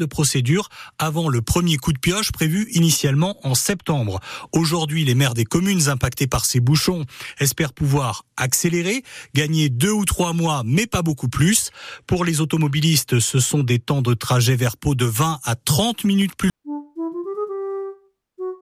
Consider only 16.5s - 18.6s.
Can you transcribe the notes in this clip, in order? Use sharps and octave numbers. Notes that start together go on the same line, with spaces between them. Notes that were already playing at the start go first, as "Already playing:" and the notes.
D4
E4
F4
G4
G#4
G4
F#4